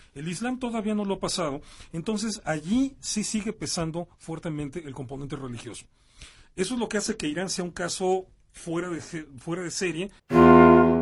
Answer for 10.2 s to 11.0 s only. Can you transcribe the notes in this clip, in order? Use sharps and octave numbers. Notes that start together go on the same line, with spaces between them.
E2 F4